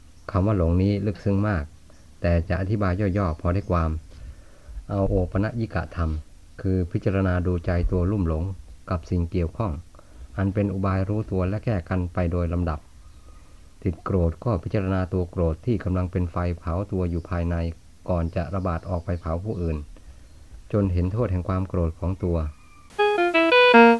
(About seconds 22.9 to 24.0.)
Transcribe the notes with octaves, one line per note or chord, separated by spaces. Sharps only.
G#4
F4
E4
B4
A#3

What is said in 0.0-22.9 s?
คำว่าหลงนี้ลึกซึ้งมากแต่จะอธิบายย่อๆพอได้ความเอาโอปะยิกะธรรมคือพิจารณาดูใจตัวลุ่มหลงกับสิ่งเกี่ยวข้องอันเป็นอุบายรู้ตัวและแก้กันไปโดยลำดับติดโกรธก็พิจารณาตัวโกรธที่กำลังเป็นไฟเผาตัวอยู่ภายในก่อนจะระบาดออกไปเผาผู้อื่นจนเห็นโทษแห่งความโกรธของตัว